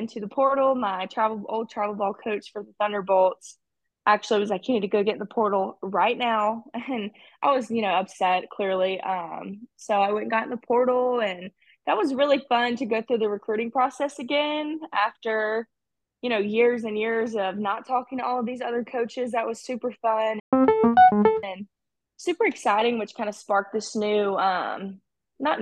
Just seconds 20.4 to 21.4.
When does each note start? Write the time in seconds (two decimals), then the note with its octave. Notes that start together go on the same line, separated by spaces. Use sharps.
20.53 C4
20.68 A4
20.84 A#3
20.97 F#5
21.12 G#3
21.25 A4